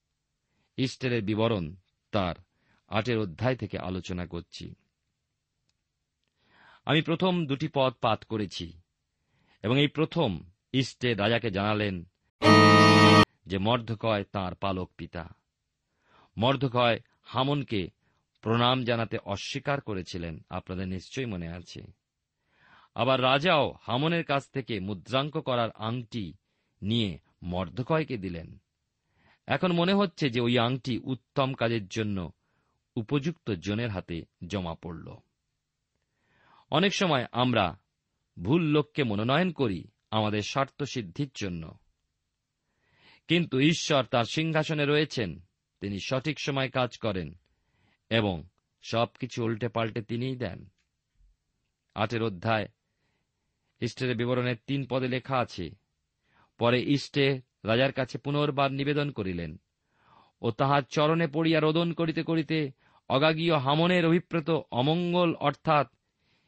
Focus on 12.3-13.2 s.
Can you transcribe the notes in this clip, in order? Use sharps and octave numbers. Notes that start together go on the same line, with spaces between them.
G#2 E3 A3 D#4 D#5